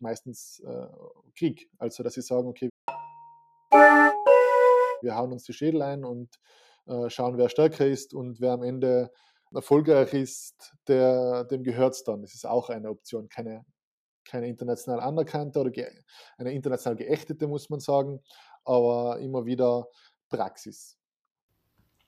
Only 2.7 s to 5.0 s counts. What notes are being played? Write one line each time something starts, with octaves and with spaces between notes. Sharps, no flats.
A#5
D4 G#4 D5 G#5 E6
B4 C#5 B5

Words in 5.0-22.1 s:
wir hauen uns die Schädel ein und äh, schauen, wer stärker ist und wer am Ende erfolgreich ist, der, dem gehört es dann. Das ist auch eine Option, keine, keine international anerkannte oder eine international geächtete, muss man sagen, aber immer wieder Praxis.